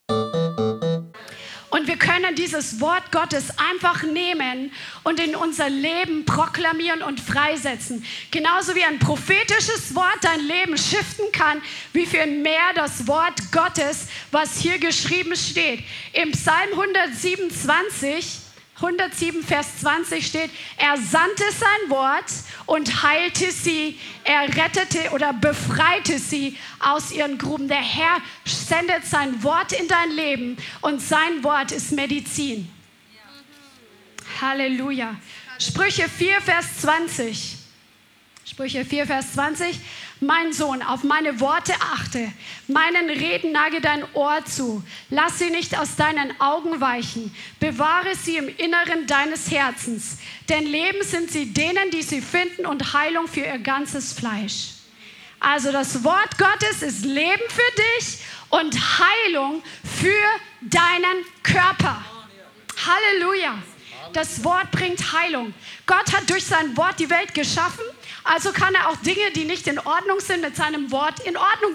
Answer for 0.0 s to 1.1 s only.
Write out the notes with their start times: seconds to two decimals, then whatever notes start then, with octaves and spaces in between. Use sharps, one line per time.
0.09 A2 D5
0.34 E3
0.58 A2
0.82 E3